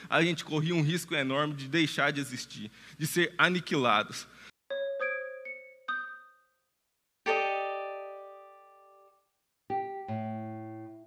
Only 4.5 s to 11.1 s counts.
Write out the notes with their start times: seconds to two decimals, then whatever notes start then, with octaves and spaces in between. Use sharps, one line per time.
4.70 C#5
5.00 C5 D#6 G#6 D7
5.45 C#7
5.88 D#6 G6
7.26 G4 A4 D5 D#5
9.70 G4
10.08 A2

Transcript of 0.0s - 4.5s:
a gente corria um risco enorme de deixar de existir, de ser aniquilados.